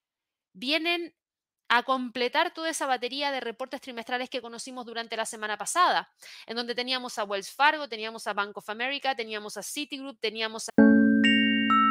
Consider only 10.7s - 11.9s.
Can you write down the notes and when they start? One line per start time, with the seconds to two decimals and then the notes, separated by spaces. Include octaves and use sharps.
10.78 A3 C#4 G6
11.24 A#6 C#7 F7
11.70 E6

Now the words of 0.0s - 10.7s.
vienen a completar toda esa batería de reportes trimestrales que conocimos durante la semana pasada, en donde teníamos a Wells Fargo, teníamos a Bank of America, teníamos a Citigroup, teníamos